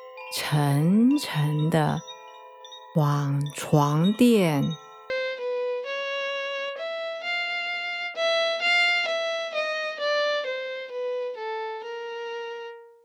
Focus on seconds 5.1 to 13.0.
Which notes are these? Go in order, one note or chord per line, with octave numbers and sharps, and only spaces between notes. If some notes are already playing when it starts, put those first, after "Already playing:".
Already playing: C5
B4
C#5
E5
F5
E5
F5
E5
D#5
D5
C5
B4
A4
A#4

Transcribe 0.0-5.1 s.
沉沉的往床垫，